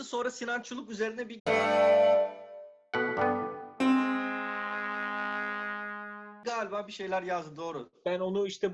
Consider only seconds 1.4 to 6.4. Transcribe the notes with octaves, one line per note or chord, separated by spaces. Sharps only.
G2 A3
B2 A4 F#5 F#6 B6
G2 G3 B3 A4 G5 D6
G#3 C4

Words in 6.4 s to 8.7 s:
galiba bir şeyler yazdı. Doğru. ben onu işte